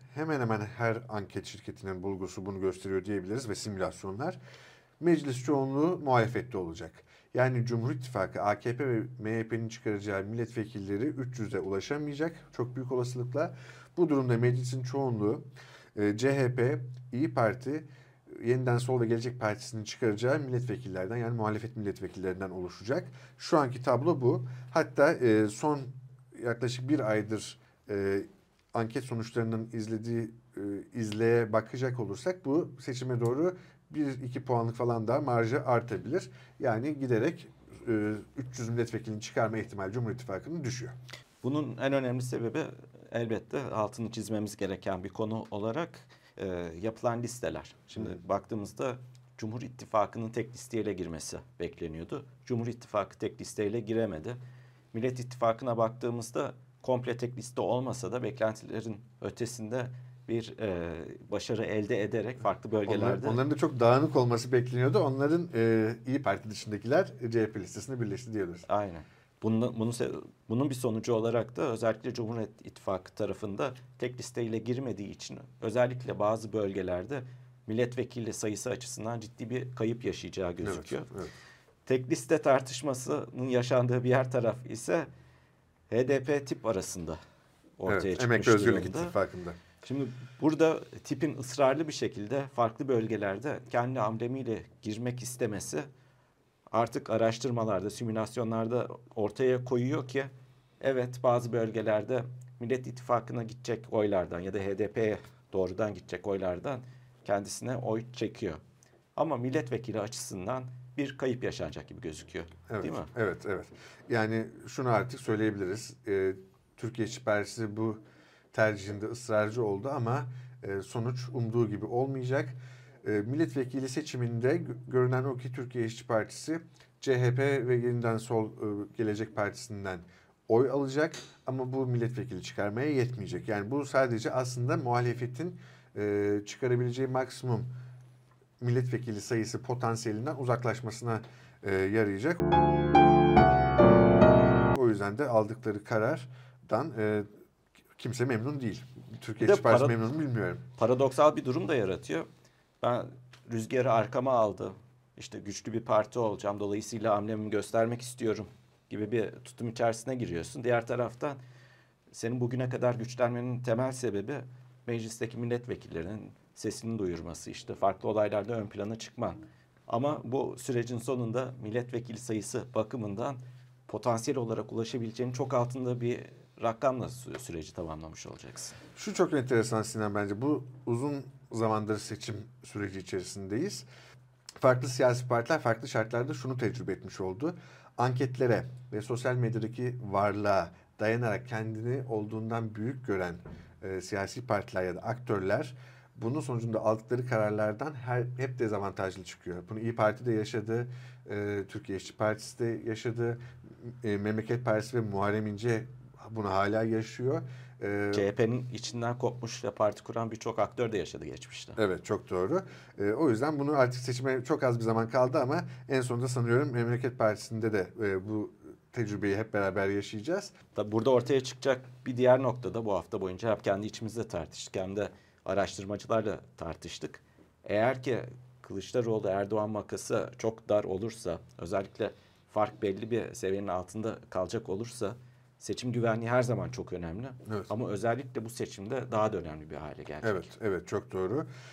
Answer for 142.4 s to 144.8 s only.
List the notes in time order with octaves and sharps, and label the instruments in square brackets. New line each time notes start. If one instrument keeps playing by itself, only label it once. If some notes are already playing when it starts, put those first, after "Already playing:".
Already playing: [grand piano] D2 D3 F3 A3
D2 G#5
D3 F3 A3 G5
C2 F#5
A#2 F#3 A3 C4 D5
C2 D#5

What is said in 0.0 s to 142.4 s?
Hemen hemen her anket şirketinin bulgusu bunu gösteriyor diyebiliriz ve simülasyonlar. Meclis çoğunluğu muhalefette olacak. Yani Cumhur İttifakı, AKP ve MHP'nin çıkaracağı milletvekilleri 300'e ulaşamayacak çok büyük olasılıkla. Bu durumda meclisin çoğunluğu e, CHP, İyi Parti, yeniden Sol ve Gelecek Partisi'nin çıkaracağı milletvekillerden yani muhalefet milletvekillerinden oluşacak. Şu anki tablo bu. Hatta e, son yaklaşık bir aydır e, anket sonuçlarının izlediği e, izleye bakacak olursak bu seçime doğru bir iki puanlık falan daha marjı artabilir. Yani giderek e, 300 milletvekilini çıkarma ihtimali Cumhur İttifakı'nın düşüyor. Bunun en önemli sebebi elbette altını çizmemiz gereken bir konu olarak e, yapılan listeler. Şimdi Hı. baktığımızda Cumhur İttifakı'nın tek listeyle girmesi bekleniyordu. Cumhur İttifakı tek listeyle giremedi. Millet İttifakı'na baktığımızda komple tek liste olmasa da beklentilerin ötesinde bir e, başarı elde ederek farklı bölgelerde... Onlar, onların da çok dağınık olması bekleniyordu. Onların e, İyi Parti dışındakiler CHP listesine birleşti diyoruz. Aynen. Bunun, bunun, bunun bir sonucu olarak da özellikle Cumhuriyet İttifakı tarafında tek listeyle girmediği için özellikle bazı bölgelerde milletvekili sayısı açısından ciddi bir kayıp yaşayacağı gözüküyor. Evet, evet. Tek liste tartışmasının yaşandığı bir yer taraf ise HDP tip arasında ortaya evet, çıkmış Emek Özgürlük İttifakı'nda. Şimdi burada tipin ısrarlı bir şekilde farklı bölgelerde kendi amblemiyle girmek istemesi artık araştırmalarda, simülasyonlarda ortaya koyuyor ki evet bazı bölgelerde Millet İttifakı'na gidecek oylardan ya da HDP'ye doğrudan gidecek oylardan kendisine oy çekiyor. Ama milletvekili açısından bir kayıp yaşanacak gibi gözüküyor. Evet, Değil mi? Evet, evet. Yani şunu artık söyleyebiliriz. Ee, Türkiye İşçi Partisi bu tercihinde ısrarcı oldu ama e, sonuç umduğu gibi olmayacak. E, milletvekili seçiminde gö- görünen o ki Türkiye İşçi Partisi CHP ve Yeniden Sol e, Gelecek Partisi'nden oy alacak ama bu milletvekili çıkarmaya yetmeyecek. Yani bu sadece aslında muhalefetin e, çıkarabileceği maksimum milletvekili sayısı potansiyelinden uzaklaşmasına e, yarayacak.